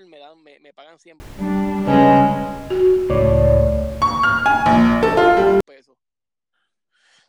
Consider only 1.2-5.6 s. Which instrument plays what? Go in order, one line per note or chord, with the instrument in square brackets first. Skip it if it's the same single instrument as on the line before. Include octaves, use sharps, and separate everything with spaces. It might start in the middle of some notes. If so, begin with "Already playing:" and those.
[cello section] G3 D4
[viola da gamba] C#3 G#3 [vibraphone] B4 D#5 G#5
[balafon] F#4
[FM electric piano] C#2 [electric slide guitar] A2 [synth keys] C#5 D5
[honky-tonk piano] C#6
F6
G#5
A#1
A4
F4
G3